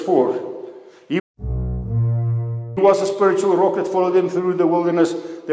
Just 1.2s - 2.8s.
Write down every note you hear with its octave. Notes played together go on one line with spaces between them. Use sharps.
B1
A#2